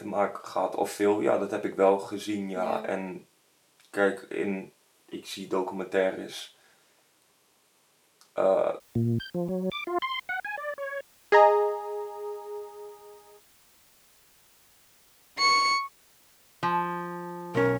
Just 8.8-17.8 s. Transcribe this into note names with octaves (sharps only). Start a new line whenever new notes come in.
A#2
G6
F3
F#3
D6
F4
C6
F#5
G#5
D5
C#5
G#4 D#5 A#5
C#6 C#7
F3
B1 C#4 A#4